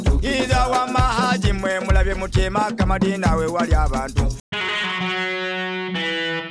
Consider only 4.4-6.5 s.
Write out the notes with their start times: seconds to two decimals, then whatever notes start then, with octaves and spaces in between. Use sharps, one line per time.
4.53 G#3
4.61 F#3
4.68 G#3
4.84 F#3
5.01 F#3
5.95 E3